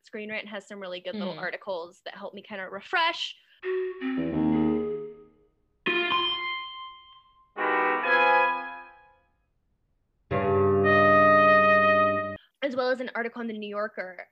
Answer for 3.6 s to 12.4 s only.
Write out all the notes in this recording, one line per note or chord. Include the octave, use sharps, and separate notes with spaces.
F#4
C4
E2
D#2
G#4
F4
C6
D#3 G#3 B3 E4 F#4 G4
F3 C4 B4 G#5
G2 C#3
D#5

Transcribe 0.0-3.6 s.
Screen Rant has some really good little Mm. articles that help me kind of refresh,